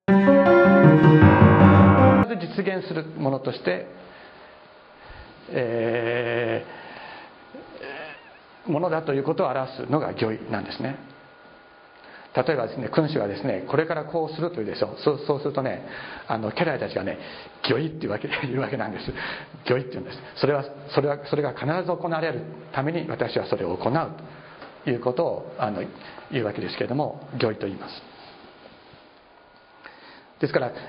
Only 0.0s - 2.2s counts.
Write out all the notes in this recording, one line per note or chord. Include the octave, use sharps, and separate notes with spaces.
G3
C#4
F4
G3
D#3
D#3
G#1
G#1
G2
G2
C4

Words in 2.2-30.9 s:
ず実現するものとして、えー、ものだということを表すのが御意なんですね。例えばですね君主がですねこれからこうするというでしょそうそうするとねあの家来たちがね「御意」っていうわけで 言うわけなんです。御意って言うんです。それはそれはそれが必ず行われるために私はそれを行うということをあの言うわけですけれども御意と言います。ですから